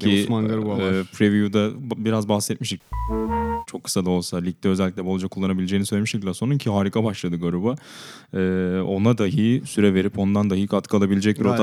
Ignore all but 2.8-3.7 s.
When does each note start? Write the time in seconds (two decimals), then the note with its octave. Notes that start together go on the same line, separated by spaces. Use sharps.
2.92 A1 B5
3.09 A3 E4 A4
3.28 D#2 A#4 A#5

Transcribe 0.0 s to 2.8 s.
Ki Usman Garuba var. e, preview'da biraz bahsetmiştik